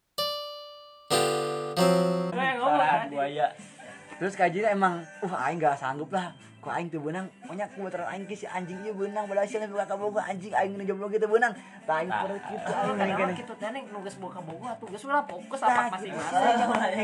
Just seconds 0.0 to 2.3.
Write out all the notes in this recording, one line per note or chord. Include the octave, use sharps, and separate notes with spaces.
D5
D3 B3 F4 G4
F3 F#3 C4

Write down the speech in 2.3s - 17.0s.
Buaya ngomong kan. buaya. terus kayak jadi emang uh aing gak sanggup lah. Kok aing tuh benang? Banyak motor aing ke si anjing ieu benang pada hasilnya buka kaboga anjing aing nu jomblo gitu benang. Tah aing perut kitu Oh, aing kadang gini. mah kitu teh? Ning nugas boga boga tuh geus ulah fokus Nah, apa masing-masing.